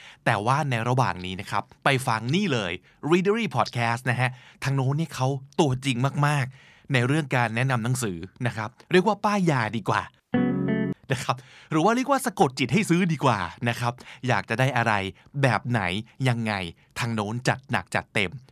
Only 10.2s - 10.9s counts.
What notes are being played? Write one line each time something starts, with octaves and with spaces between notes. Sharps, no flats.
C#2 C#3 F#3 B3
A3